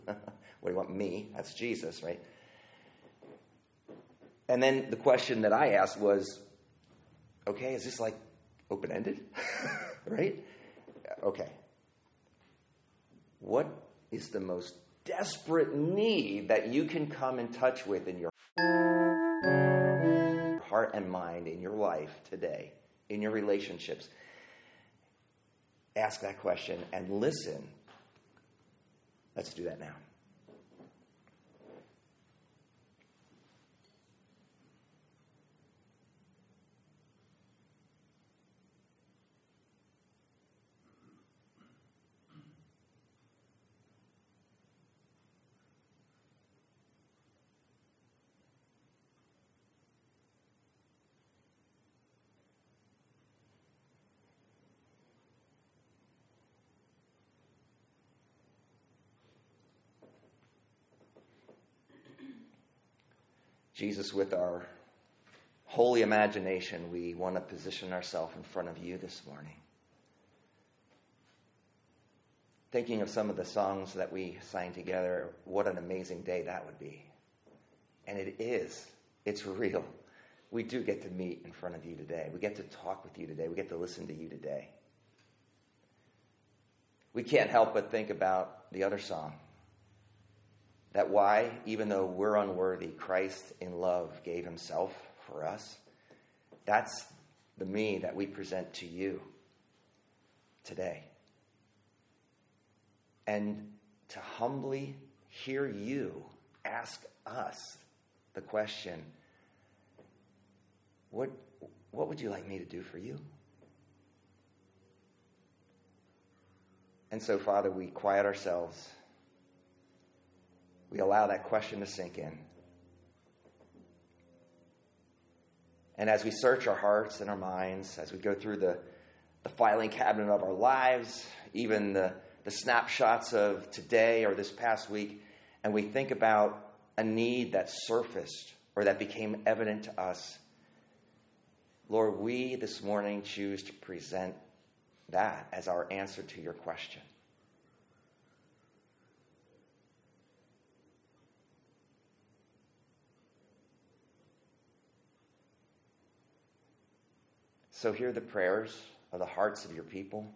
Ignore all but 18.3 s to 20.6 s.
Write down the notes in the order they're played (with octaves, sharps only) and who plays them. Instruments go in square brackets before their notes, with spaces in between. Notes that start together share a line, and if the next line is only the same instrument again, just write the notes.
[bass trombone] F3 [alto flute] E4 [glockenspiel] A5 G#6 A6
[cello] C#3 [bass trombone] F#3 [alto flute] D5 [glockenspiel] G#6
[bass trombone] E3 [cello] E4